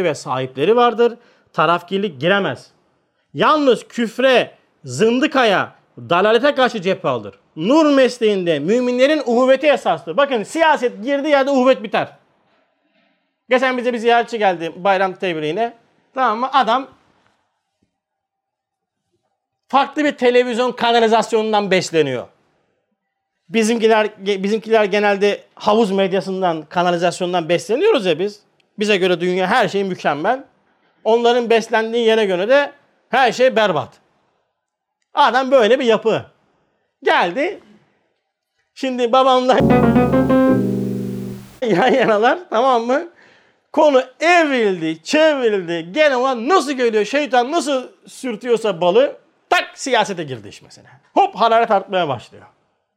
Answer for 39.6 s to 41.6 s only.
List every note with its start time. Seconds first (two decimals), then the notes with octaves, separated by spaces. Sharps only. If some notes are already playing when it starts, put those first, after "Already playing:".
Already playing: D#2 C#3 F#3 A3 C#4
39.70 B3
39.83 A#3
39.95 B3
40.13 C4
40.30 C4
40.46 B2 G3 B3 D#4 G#4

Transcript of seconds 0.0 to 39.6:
ve sahipleri vardır. Tarafkirlik giremez. Yalnız küfre, zındıkaya, dalalete karşı cephe alır. Nur mesleğinde müminlerin uhuvveti esastır. Bakın siyaset girdiği yerde uhuvvet biter. Geçen bize bir ziyaretçi geldi bayram tebriğine. Tamam mı? Adam farklı bir televizyon kanalizasyonundan besleniyor. Bizimkiler bizimkiler genelde havuz medyasından, kanalizasyondan besleniyoruz ya biz. Bize göre dünya her şey mükemmel. Onların beslendiği yere göre de her şey berbat. Adam böyle bir yapı. Geldi. Şimdi babamla